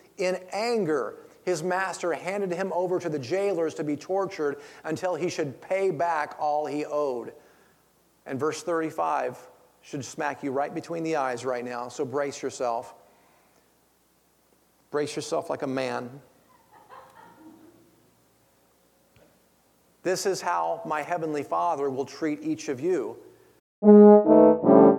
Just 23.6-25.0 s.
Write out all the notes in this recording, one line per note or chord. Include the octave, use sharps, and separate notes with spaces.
G#3
D#2 A3 D#4 B4
A2 D3 F3 G3 A3 C#4